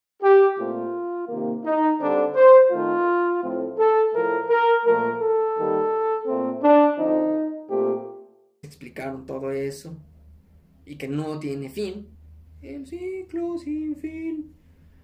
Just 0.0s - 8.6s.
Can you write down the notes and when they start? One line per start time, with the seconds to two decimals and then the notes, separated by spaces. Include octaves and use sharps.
0.22 G4
0.58 A#2 A3 C4 F4
1.29 C3 D#3 A#3
1.64 D#4
2.00 D3 G3 C4 D4
2.35 C5
2.71 D#3 A3 C4 F4
3.43 A2 F3 A3 C4
3.77 A4
4.13 A2 F3 A3 A#4
4.49 A#4
4.85 A#2 F3 A3 A#4
5.20 A4
5.56 D#3 G3 A#3
6.26 A#2 A3 C4
6.62 D4
6.97 D3 F3 C4 D#4
7.68 A#2 A3 C4 G4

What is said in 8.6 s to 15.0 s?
explicaron todo eso y que no tiene fin. El ciclo sin fin.